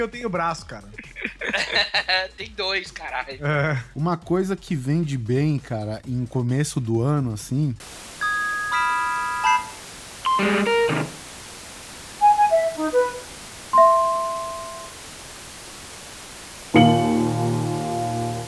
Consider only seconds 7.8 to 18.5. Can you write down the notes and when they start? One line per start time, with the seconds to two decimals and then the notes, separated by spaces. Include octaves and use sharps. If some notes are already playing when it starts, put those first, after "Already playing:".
8.21 D#6 G#6
8.72 B5 D#6 F6 B6 D7 E7
9.44 A5 B5 G6 C7 E7
10.26 C6
10.39 G3 G#3
10.67 A#4
10.89 C3 D#3
12.21 G#5
12.36 G#5
12.51 E5
12.75 D#4
12.93 B4
13.73 E5 C6
16.74 D#2 A#2 A#3 C#7 F#7